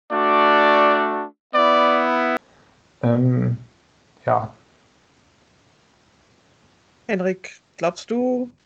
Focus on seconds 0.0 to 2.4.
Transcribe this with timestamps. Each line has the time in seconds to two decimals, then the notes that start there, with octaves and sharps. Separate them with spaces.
0.11 A3 D4 F#4 D5
1.54 B3 E4 D5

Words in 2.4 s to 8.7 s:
Ähm, ja. Henrik, glaubst du,